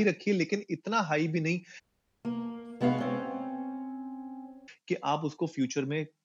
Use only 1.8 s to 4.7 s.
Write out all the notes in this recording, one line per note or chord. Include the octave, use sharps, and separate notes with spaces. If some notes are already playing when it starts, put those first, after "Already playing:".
A#3
G#3 B3 F#4 E5 F5
C4 C#4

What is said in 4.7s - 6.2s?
कि आप उसको फ्यूचर में